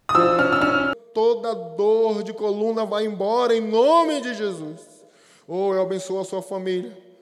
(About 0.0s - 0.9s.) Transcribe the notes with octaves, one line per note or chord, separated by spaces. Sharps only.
D#6
F3 E6
C#4 F6
E6
C#4 F6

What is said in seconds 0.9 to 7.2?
toda dor de coluna vai embora em nome de Jesus. Oh, eu abençoo a sua família.